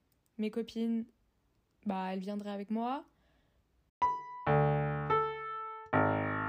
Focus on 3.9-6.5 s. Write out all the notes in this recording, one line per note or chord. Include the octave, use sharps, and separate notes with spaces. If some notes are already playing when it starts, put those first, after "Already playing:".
B5
D2
A4
G#1